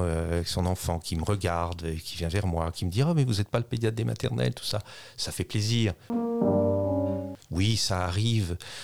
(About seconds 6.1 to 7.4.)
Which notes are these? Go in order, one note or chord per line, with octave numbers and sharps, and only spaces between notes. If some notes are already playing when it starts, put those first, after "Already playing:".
Already playing: A#3
G2
C#4